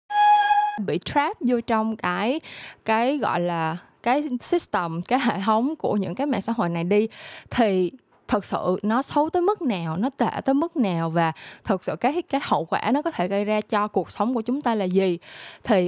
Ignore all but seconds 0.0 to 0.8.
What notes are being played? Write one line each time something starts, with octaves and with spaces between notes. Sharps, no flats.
G#5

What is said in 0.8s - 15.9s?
bị trap vô trong cái cái gọi là cái system cái hệ thống của những cái mạng xã hội này đi thì thật sự nó xấu tới mức nào nó tệ tới mức nào và thật sự cái cái hậu quả nó có thể gây ra cho cuộc sống của chúng ta là gì? Thì